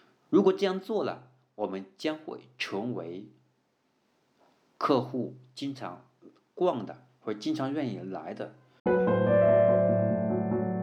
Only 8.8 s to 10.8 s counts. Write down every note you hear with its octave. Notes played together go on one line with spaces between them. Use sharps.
F#3 B4
A2 C5
A2 D5
E5
F#3 D5
F#3 C5
A2
A2
F#3
F#3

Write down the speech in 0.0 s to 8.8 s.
如果这样做了，我们将会成为客户经常逛的或者经常愿意来的